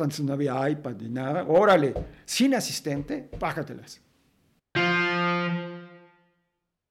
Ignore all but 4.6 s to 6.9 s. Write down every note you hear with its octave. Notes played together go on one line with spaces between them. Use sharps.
F3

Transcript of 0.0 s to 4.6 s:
Antes no había iPad ni nada. Órale, sin asistente, pájatelas.